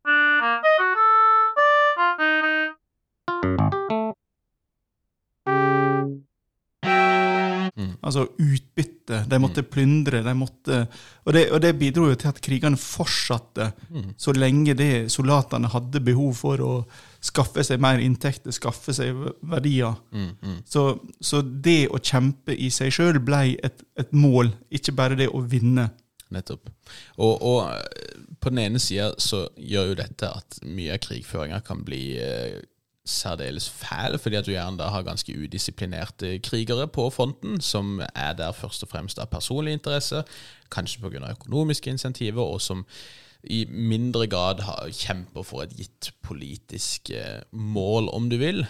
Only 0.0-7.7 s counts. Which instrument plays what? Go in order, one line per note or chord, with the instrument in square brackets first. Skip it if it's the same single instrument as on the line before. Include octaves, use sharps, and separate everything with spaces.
[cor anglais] D4
A#3
D#5
F#4
A4
D5
F4
D#4
D#4
[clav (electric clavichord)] F4
F#2
G#1
G4
A3
[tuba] C#3 [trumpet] G4
[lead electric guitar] F#3 [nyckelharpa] E5 G5